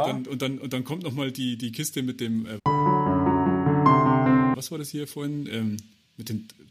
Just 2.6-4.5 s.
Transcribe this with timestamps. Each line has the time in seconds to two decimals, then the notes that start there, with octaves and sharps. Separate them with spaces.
2.66 D3 B5
2.86 F#3
3.06 F#2
3.26 F#3
3.46 F#3
3.66 D3
3.86 C3 C6
4.06 C3
4.26 C4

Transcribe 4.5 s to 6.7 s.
was war das hier vorhin, ähm, mit den